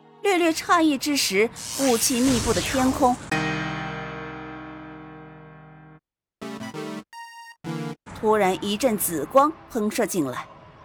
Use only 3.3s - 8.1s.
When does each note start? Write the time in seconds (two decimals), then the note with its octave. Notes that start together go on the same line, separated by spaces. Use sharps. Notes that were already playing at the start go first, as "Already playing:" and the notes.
3.31 C2 D#3 G5 A#6 D#7
6.42 C#3 G3 A3
6.60 A2 C3 B5
6.74 D#3 G3 A3
7.13 A#5
7.64 D3 E3 A#3